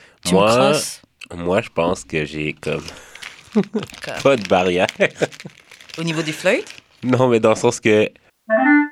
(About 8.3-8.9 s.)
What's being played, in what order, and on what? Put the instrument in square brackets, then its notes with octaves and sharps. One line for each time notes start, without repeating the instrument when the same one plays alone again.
[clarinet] A3
C4
D4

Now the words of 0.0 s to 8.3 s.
Tu me Moi, crosses moi, je pense que j'ai comme pas de barrière. Au niveau du flirt Non, mais dans le sens que,